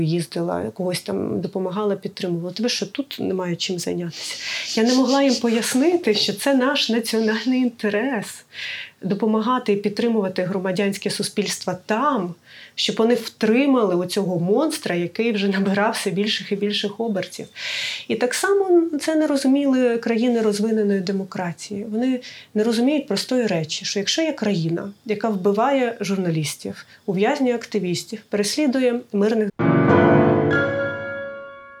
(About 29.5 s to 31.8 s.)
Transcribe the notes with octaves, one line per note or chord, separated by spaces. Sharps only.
A#2 C#3 E3 F#3
G1 A2 D3 F4 B4 B5
C#5 F6 G#6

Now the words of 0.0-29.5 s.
їздила, когось там допомагала? допомагала, підтримувала. Тебе що тут немає чим зайнятися? Я не могла їм пояснити, що це наш національний інтерес. Допомагати і підтримувати громадянське суспільство там, щоб вони втримали оцього монстра, який вже набирав все більших і більших обертів. І так само це не розуміли країни розвиненої демократії. Вони не розуміють простої речі, що якщо є країна, яка вбиває журналістів, ув'язнює активістів, переслідує мирних